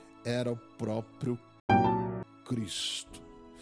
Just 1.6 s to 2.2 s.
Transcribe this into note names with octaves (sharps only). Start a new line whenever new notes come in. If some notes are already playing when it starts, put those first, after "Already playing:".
C2 A#2 F#3 G5
A5